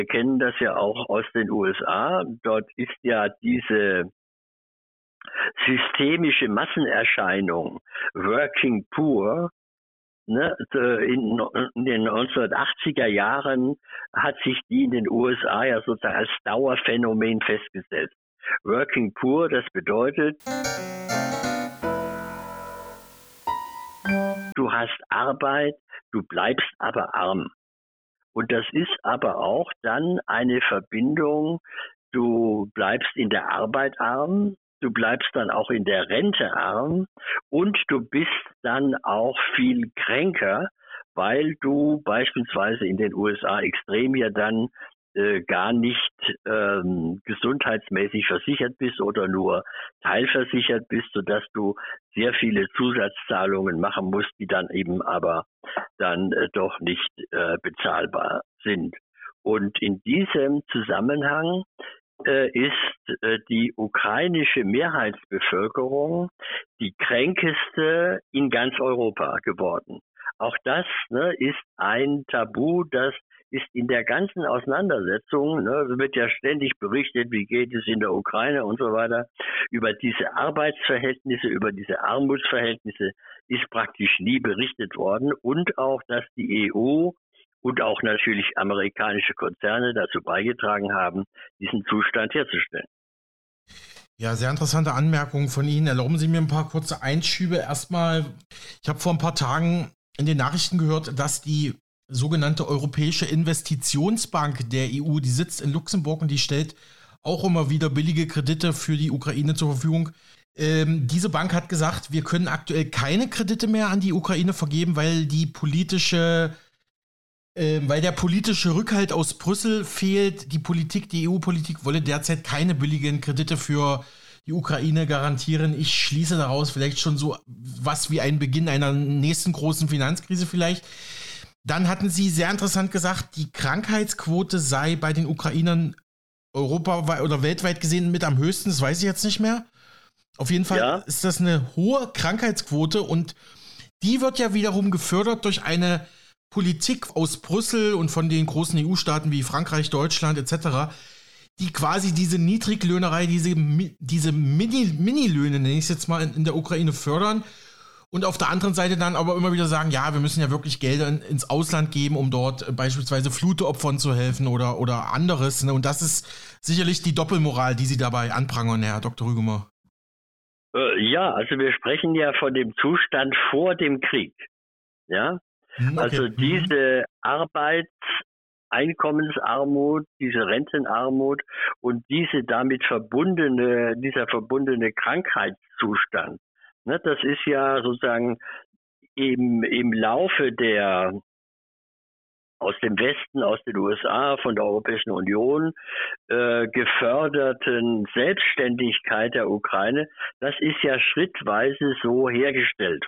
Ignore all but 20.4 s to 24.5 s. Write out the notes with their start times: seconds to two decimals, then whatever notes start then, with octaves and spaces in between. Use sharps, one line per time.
20.47 C4 D4
20.64 A#4 C#5 D5 F#5 G5
20.77 F#3
21.09 C3 A3 D#4 A4 D5 F5
21.31 D#3 C#4 E4
21.43 B3 D4 F4 F#4
21.82 F1 E4 B4
23.47 A#5 B5
24.05 G3 G6 D7